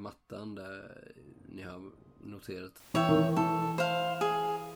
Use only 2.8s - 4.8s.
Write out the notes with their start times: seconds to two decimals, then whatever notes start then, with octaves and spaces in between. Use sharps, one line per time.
2.94 E3 C#5 E5 G5
3.09 D#3
3.15 E3
3.36 E3 A4
3.78 C5 F5
4.21 G#4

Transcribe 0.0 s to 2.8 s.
mattan där ni har noterat